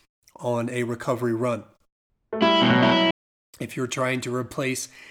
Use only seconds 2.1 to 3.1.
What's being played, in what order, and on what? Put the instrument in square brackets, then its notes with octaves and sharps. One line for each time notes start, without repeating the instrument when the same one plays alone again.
[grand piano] A3
[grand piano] G3 [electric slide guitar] E4
[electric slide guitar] B2
[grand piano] F#3
[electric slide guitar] E4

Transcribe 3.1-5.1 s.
If you're trying to replace